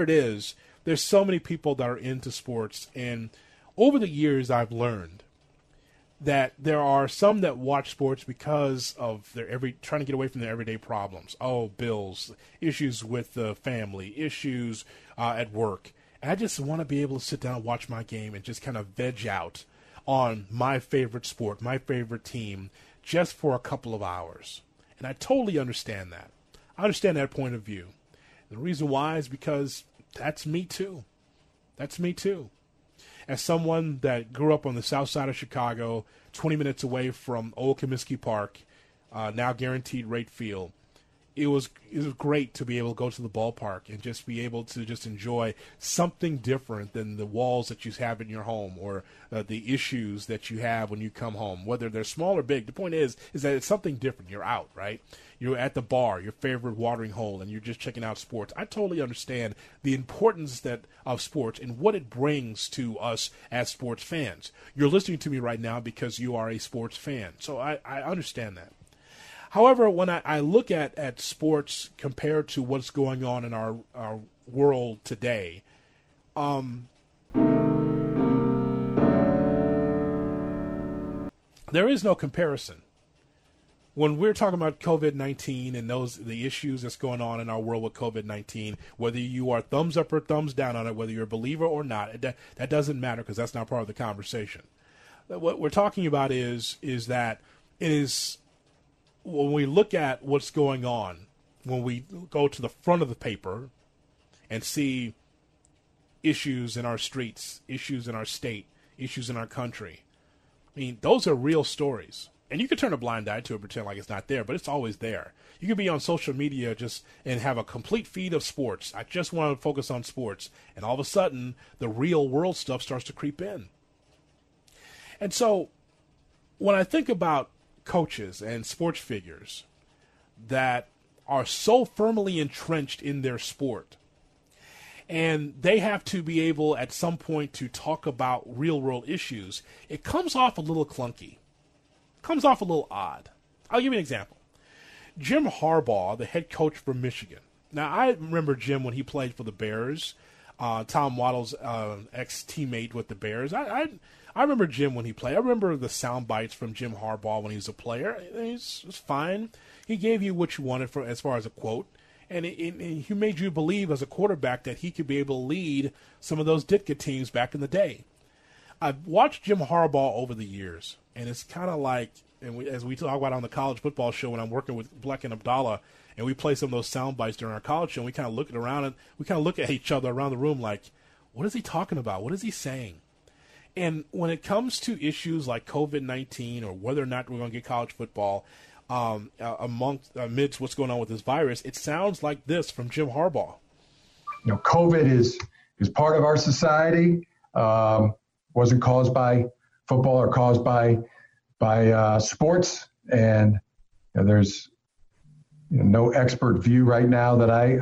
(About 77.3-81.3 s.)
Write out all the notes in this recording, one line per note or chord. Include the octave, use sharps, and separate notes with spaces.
C3 D#3 A3 D#4
C3 G3 A#3
F#2 D3 F#3 A3 D4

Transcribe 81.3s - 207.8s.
there is no comparison. When we're talking about COVID nineteen and those the issues that's going on in our world with COVID nineteen, whether you are thumbs up or thumbs down on it, whether you're a believer or not, that, that doesn't matter because that's not part of the conversation. What we're talking about is is that it is when we look at what's going on when we go to the front of the paper and see issues in our streets, issues in our state, issues in our country. I mean, those are real stories. And you can turn a blind eye to it, pretend like it's not there, but it's always there. You can be on social media just and have a complete feed of sports. I just want to focus on sports, and all of a sudden, the real world stuff starts to creep in. And so, when I think about coaches and sports figures that are so firmly entrenched in their sport. And they have to be able at some point to talk about real world issues. It comes off a little clunky, comes off a little odd. I'll give you an example. Jim Harbaugh, the head coach for Michigan. Now, I remember Jim when he played for the Bears. Uh, Tom Waddle's uh, ex teammate with the Bears. I, I, I remember Jim when he played. I remember the sound bites from Jim Harbaugh when he was a player. He's, he's fine. He gave you what you wanted for as far as a quote, and it, it, he made you believe as a quarterback that he could be able to lead some of those Ditka teams back in the day. I've watched Jim Harbaugh over the years, and it's kind of like, and we, as we talk about on the college football show when I'm working with Black and Abdallah, and we play some of those sound bites during our college show, and we kind of look around and we kind of look at each other around the room like, what is he talking about? What is he saying? And when it comes to issues like COVID 19 or whether or not we're going to get college football, um, amongst amidst what's going on with this virus, it sounds like this from Jim Harbaugh. You know, COVID is is part of our society. Um, wasn't caused by football or caused by by uh, sports, and you know, there's you know, no expert view right now that I